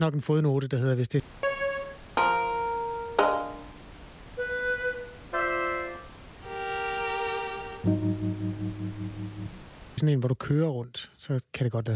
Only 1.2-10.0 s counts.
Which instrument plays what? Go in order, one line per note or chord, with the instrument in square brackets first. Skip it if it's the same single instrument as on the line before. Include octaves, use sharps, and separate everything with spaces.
[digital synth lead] C#5
[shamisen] F3 [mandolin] A#4
[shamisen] G#3 D4 F5
[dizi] B4
[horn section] F4 C5 D5 E5
[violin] G4 A#4
[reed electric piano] G#2 F#3 D#4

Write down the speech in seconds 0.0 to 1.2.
nok en fodnote, der hedder, hvis det er